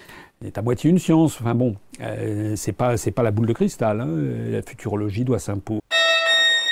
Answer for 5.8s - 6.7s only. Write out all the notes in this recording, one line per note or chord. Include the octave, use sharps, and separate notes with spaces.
E5 A#6
A#6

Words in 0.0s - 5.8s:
est à moitié une science. Enfin bon, euh, c'est pas c'est pas la boule de cristal. Hein. La futurologie doit